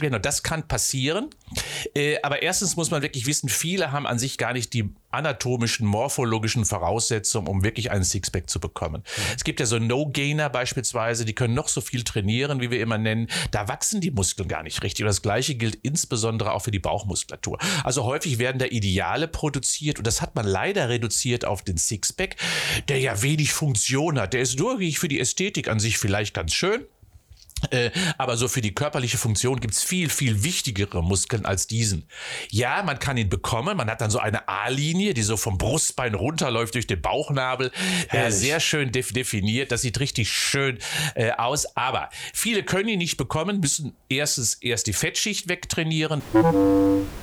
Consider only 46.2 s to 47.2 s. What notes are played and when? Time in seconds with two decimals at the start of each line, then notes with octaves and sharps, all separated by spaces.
46.35 A2
46.43 E3
46.51 G2